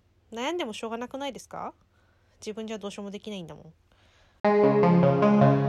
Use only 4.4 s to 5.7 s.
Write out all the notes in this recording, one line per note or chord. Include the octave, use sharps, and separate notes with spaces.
G#3
C#3
F3
C#3
G#3
C#3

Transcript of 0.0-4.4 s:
悩んでもしょうがなくないですか？自分じゃどうしようもできないんだもんっ